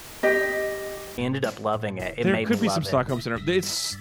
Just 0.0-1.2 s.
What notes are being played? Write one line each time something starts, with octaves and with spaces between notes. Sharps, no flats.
G4 D#5